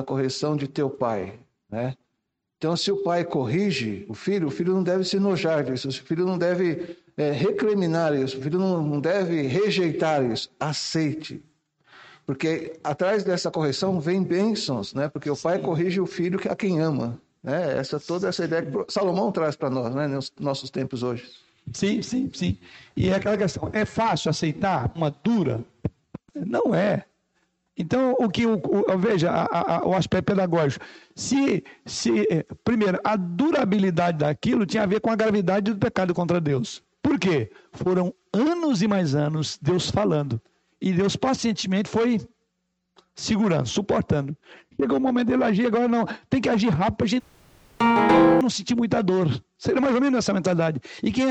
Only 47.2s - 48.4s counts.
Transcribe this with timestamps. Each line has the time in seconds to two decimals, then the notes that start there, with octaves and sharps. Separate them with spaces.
47.80 A#3
47.96 G#3 E4
48.09 E3 E4 C5 G5